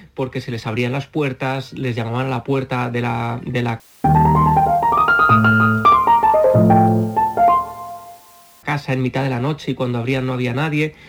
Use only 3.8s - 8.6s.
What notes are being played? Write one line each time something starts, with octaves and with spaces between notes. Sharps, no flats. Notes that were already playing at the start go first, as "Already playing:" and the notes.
D#2 D#3 G3 G5
A5
A#5
C6
A5
G5
F5
A#5
D6
D#6
F6
D#6
A2 A3 D#6
F6
D#6
D6
C6
A#5
A5
D#5
C5
A2 F3 A3 D#5
G5
A5
F5
C6